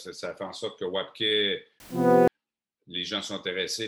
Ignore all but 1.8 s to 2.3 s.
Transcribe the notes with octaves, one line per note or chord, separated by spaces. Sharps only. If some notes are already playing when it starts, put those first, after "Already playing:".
C3 F3 B3